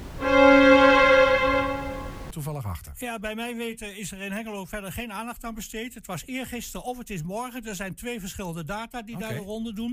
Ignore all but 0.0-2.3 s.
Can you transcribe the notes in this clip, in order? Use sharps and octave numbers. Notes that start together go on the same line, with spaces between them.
C#4 C5